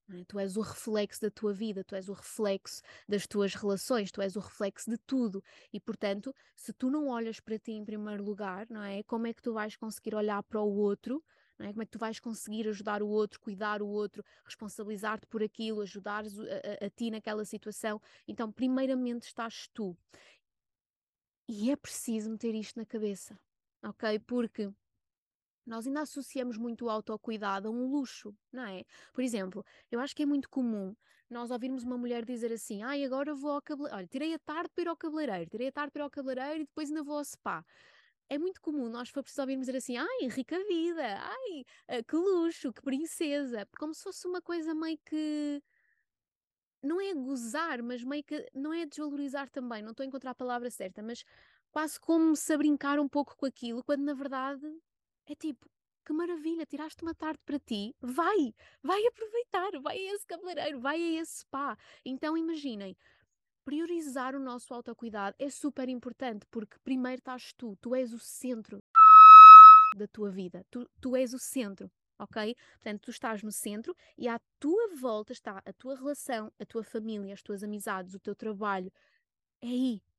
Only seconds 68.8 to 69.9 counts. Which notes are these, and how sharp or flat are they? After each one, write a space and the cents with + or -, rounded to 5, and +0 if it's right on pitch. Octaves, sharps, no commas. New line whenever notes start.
E6 -40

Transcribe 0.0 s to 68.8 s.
É? Tu és o reflexo da tua vida, tu és o reflexo das tuas relações, tu és o reflexo de tudo. E, portanto, se tu não olhas para ti em primeiro lugar, não é? Como é que tu vais conseguir olhar para o outro? Não é? Como é que tu vais conseguir ajudar o outro, cuidar o outro, responsabilizar-te por aquilo, ajudar a, a, a ti naquela situação? Então, primeiramente estás tu. E é preciso meter isto na cabeça, ok? Porque nós ainda associamos muito o autocuidado a um luxo, não é? Por exemplo, eu acho que é muito comum nós ouvirmos uma mulher dizer assim: ai, agora vou ao cabeleireiro, olha, tirei a tarde para ir ao cabeleireiro, tirei a tarde para ir ao cabeleireiro e depois ainda vou ao spa. É muito comum nós for preciso ouvirmos dizer assim: ai, rica vida, ai, eh, que luxo, que princesa, como se fosse uma coisa meio que não é gozar, mas meio que não é desvalorizar também, não estou a encontrar a palavra certa, mas quase como se a brincar um pouco com aquilo, quando na verdade é tipo, que maravilha, tiraste uma tarde para ti, vai, vai aproveitar, vai a esse cabeleireiro, vai a esse spa. Então imaginem, priorizar o nosso autocuidado é super importante, porque primeiro estás tu, tu és o centro